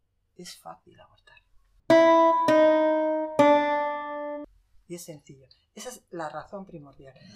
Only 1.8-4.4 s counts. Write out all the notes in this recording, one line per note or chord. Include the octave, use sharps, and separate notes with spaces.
E4
D#4
D4